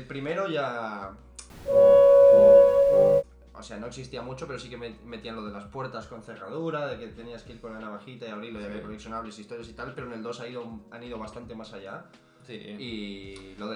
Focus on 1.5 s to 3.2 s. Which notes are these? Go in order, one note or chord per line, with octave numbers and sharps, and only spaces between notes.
A#2 G3 B4 C#5
A#2 F3 G#3
D3 G3 B4 C#5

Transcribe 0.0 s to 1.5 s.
primero ya...